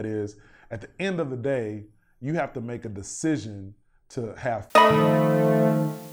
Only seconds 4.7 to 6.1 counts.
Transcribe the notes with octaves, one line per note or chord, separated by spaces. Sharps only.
A3 D#5 B5
D#3 F3